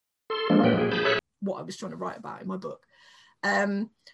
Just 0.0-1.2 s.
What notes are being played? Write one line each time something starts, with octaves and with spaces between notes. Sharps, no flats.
A4 C6
F3 G#3 A#3 D4
A#2 F#3 B4 G5
G#4
G#4 A5 B5 G6
G#4 A4 C#5 E5 B5 F#6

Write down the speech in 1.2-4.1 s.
what I was trying to write about in my book. Um,